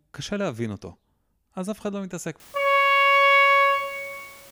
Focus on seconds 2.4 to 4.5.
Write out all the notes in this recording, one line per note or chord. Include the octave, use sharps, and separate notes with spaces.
C#5